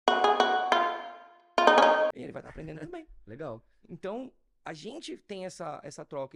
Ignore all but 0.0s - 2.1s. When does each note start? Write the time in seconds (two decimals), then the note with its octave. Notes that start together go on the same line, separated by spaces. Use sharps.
0.08 F#4
0.24 G#4
0.40 F#4
0.72 F4
1.58 F4
1.67 D#4
1.78 C#4
1.82 D#4